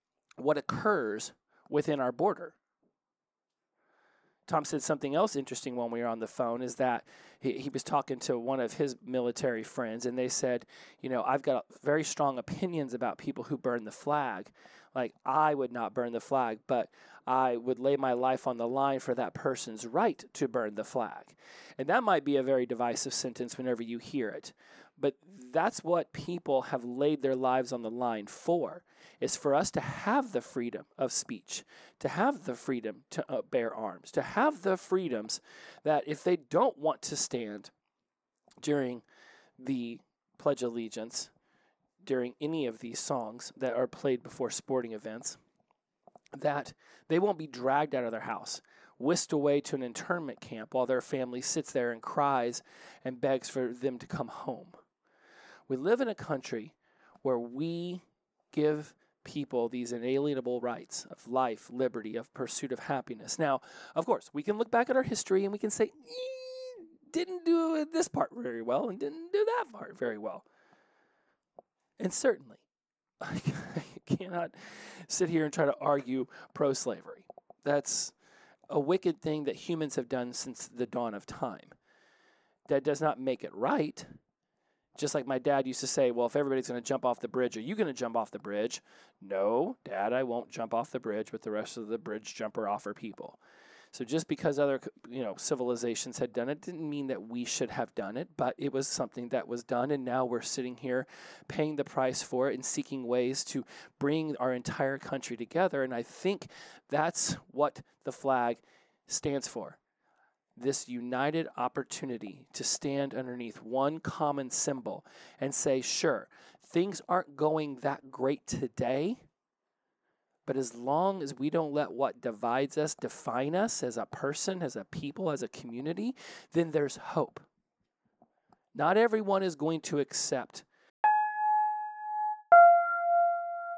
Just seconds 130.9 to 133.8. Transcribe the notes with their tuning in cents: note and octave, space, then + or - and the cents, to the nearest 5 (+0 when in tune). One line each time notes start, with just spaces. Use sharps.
G#5 +35
F5 -20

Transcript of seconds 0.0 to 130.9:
what occurs within our border. Tom said something else interesting when we were on the phone is that he, he was talking to one of his military friends, and they said, You know, I've got very strong opinions about people who burn the flag. Like, I would not burn the flag, but I would lay my life on the line for that person's right to burn the flag. And that might be a very divisive sentence whenever you hear it. But that's what people have laid their lives on the line for, is for us to have the freedom of speech, to have the freedom to uh, bear arms, to have the freedoms that if they don't want to stand during the Pledge of Allegiance, during any of these songs that are played before sporting events, that they won't be dragged out of their house, whisked away to an internment camp while their family sits there and cries and begs for them to come home. We live in a country where we give people these inalienable rights of life, liberty, of pursuit of happiness. Now, of course, we can look back at our history and we can say, eh, didn't do this part very well and didn't do that part very well. And certainly, I cannot sit here and try to argue pro slavery. That's a wicked thing that humans have done since the dawn of time. That does not make it right. Just like my dad used to say, well, if everybody's going to jump off the bridge, are you going to jump off the bridge? No, dad, I won't jump off the bridge with the rest of the bridge jumper offer people. So just because other you know civilizations had done it didn't mean that we should have done it, but it was something that was done and now we're sitting here paying the price for it and seeking ways to bring our entire country together and I think that's what the flag stands for. This united opportunity to stand underneath one common symbol and say, sure, things aren't going that great today, but as long as we don't let what divides us define us as a person, as a people, as a community, then there's hope. Not everyone is going to accept